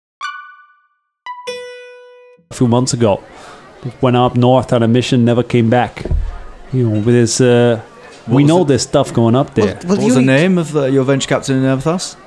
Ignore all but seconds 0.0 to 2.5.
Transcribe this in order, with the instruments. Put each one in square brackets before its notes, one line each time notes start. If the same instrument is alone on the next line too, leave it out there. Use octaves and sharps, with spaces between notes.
[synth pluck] C#6 D6 F#6
B5
[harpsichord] B4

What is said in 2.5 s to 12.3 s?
few months ago. Went up north on a mission, never came back. You know, with his, uh, we know it? there's stuff going up there. what was the name of uh, your venture captain in Nirmathas?